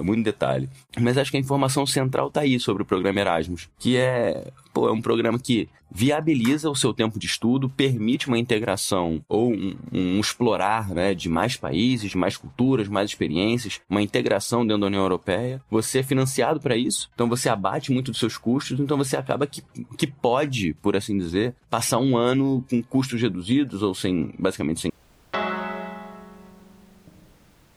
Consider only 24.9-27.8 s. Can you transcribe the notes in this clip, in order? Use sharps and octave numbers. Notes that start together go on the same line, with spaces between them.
F#3 G#3 E5